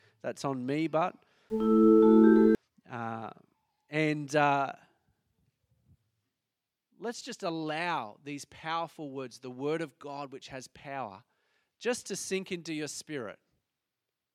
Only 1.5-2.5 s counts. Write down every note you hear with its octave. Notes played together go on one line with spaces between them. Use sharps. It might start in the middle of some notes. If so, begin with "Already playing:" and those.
Already playing: A3 A4
E4
A3 F#4
G4
A4